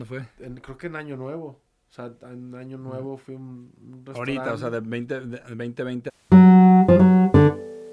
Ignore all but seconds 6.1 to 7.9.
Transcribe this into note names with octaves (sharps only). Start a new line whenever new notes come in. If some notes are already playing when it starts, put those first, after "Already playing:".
F#3
F3
F#3
D3